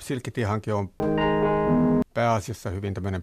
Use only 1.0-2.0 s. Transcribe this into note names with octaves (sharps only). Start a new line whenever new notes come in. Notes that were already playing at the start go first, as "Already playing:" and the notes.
Already playing: D#3 G#3 G5
G#3 A#5
G#3
E2